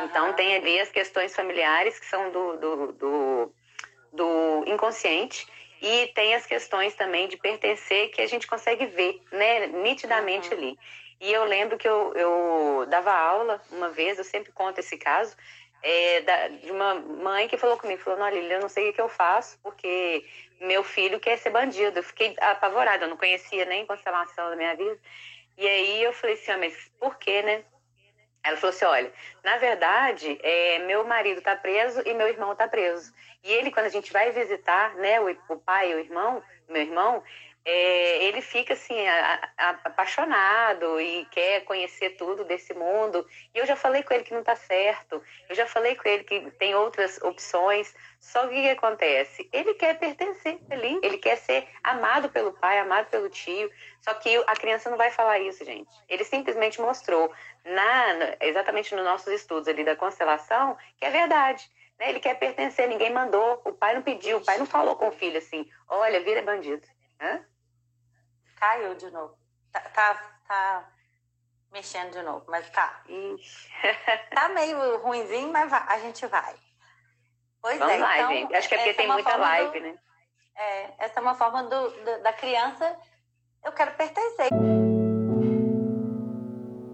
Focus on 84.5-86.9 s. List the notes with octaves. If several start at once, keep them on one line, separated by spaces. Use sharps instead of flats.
A2 F#3 A3 E5
B2 A3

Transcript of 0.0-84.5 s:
Então tem ali as questões familiares que são do, do, do, do inconsciente e tem as questões também de pertencer que a gente consegue ver, né, nitidamente uhum. ali. E eu lembro que eu, eu dava aula uma vez, eu sempre conto esse caso, é, da, de uma mãe que falou comigo, falou, não, Lili, eu não sei o que eu faço, porque meu filho quer ser bandido. Eu fiquei apavorada, eu não conhecia nem constelação da minha vida. E aí eu falei assim, ah, mas por quê, né? Ela falou assim, olha, na verdade, é, meu marido está preso e meu irmão está preso. E ele, quando a gente vai visitar, né, o, o pai, o irmão, meu irmão, é, ele fica assim a, a, apaixonado e quer conhecer tudo desse mundo. E eu já falei com ele que não está certo. Eu já falei com ele que tem outras opções. Só que o que acontece? Ele quer pertencer ali. Ele quer ser amado pelo pai, amado pelo tio. Só que a criança não vai falar isso, gente. Ele simplesmente mostrou na exatamente nos nossos estudos ali da constelação que é verdade. Né? Ele quer pertencer, ninguém mandou, o pai não pediu, o pai não falou com o filho assim, olha, vira bandido. Hã? Caiu de novo. Tá, tá, tá, mexendo de novo, mas tá. tá meio ruimzinho, mas a gente vai. Pois Vamos é, lá, então, gente. Acho que é porque tem é muita live, do, né? É, essa é uma forma do, do, da criança eu quero pertencer.